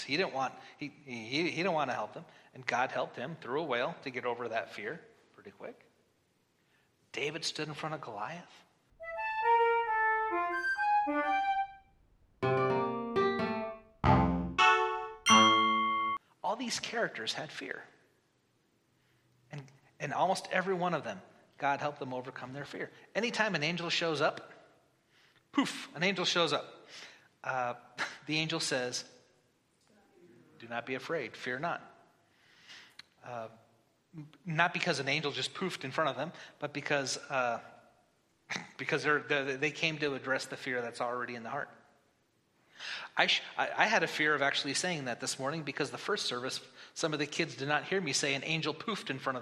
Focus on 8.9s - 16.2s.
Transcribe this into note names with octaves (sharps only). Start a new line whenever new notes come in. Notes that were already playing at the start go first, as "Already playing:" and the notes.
E5
A5
A#4
A#4
A4
F4
G6
G#5
D4
G5
C3
D5
A#3
G4
A3
C2 F2
F#4 A4
A2 C#6 F6 C7 G7